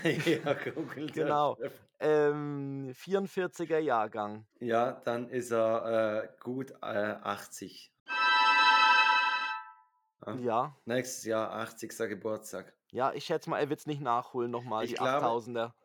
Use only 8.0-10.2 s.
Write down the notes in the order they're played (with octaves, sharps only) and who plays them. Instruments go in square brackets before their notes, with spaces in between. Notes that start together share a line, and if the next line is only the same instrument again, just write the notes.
[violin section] A5 B5 E6 G6